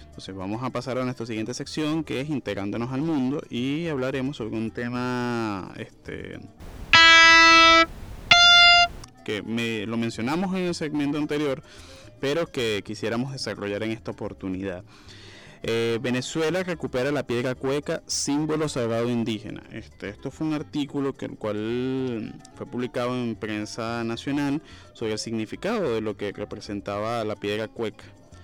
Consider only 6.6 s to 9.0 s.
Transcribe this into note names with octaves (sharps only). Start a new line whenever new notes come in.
E4
F5